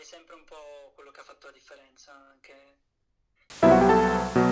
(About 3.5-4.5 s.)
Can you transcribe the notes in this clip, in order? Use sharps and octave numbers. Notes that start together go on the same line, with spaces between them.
C2 C3 F#3 B3 E4 E5
F#4 F#5
G4 G5
A4 A5
B2 F#3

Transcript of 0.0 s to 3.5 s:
è sempre un po' quello che ha fatto la differenza anche